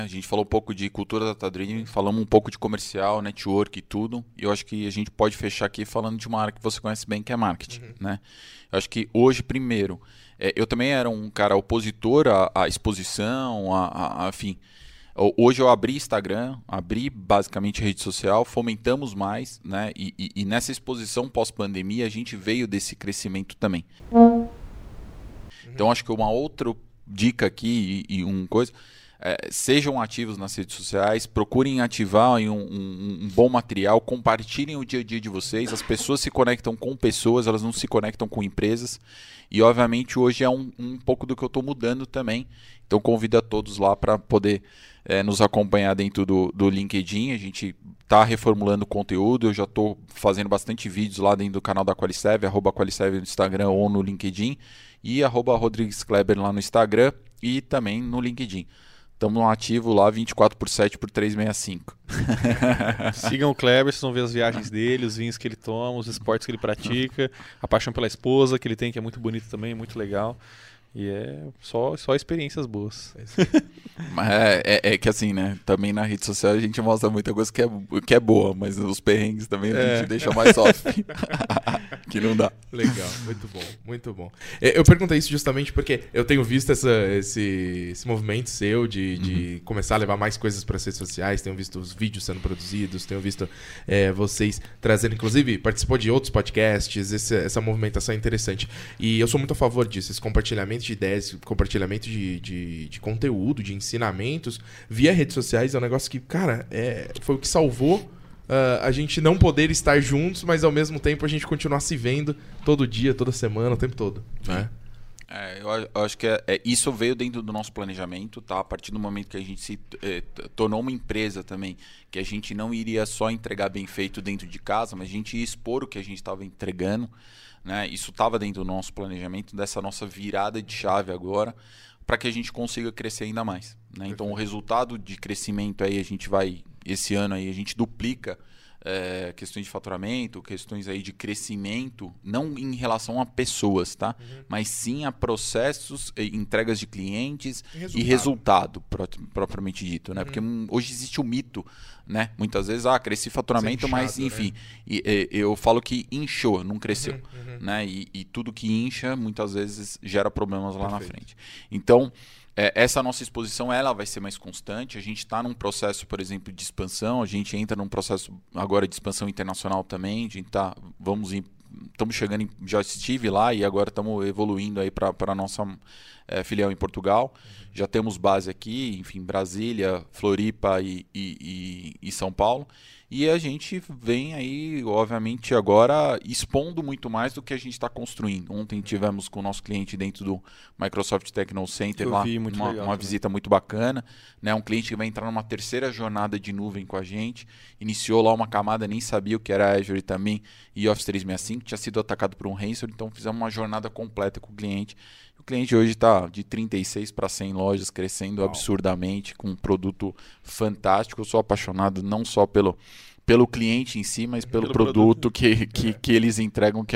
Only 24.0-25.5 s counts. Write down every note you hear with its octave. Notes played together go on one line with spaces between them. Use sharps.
A#3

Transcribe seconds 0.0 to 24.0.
A gente falou um pouco de cultura data driven, falamos um pouco de comercial, network e tudo. E eu acho que a gente pode fechar aqui falando de uma área que você conhece bem, que é marketing, uhum. né? Eu acho que hoje, primeiro, é, eu também era um cara opositor à, à exposição, a, a, a, enfim. Hoje eu abri Instagram, abri basicamente rede social, fomentamos mais, né? E, e, e nessa exposição pós-pandemia a gente veio desse crescimento também.